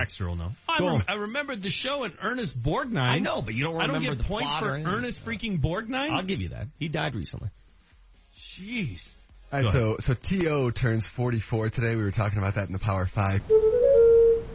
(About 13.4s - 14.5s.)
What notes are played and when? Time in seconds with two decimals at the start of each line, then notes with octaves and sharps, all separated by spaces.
13.50 A4
13.61 A4
13.71 B4
13.82 C#5
13.93 A#4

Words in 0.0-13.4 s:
texter will know. I, Go rem- I remembered the show and Ernest Borgnine. I know, but you don't I don't get the points for. Ernest freaking Borgnine. I'll give you that. He died recently. Jeez. All right, so so To turns 44 today. We were talking about that in the Power Five.